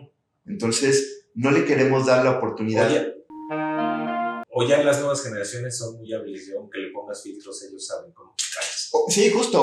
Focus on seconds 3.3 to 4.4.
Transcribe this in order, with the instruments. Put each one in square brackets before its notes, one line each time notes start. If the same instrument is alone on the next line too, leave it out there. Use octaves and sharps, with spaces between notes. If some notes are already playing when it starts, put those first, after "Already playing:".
Already playing: [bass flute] D#4
[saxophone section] D#3
[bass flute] A#3 [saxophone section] F4
[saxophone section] F4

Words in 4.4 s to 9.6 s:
O ya, las nuevas generaciones son muy hábiles, aunque le pongas filtros, ellos saben cómo Sí, justo.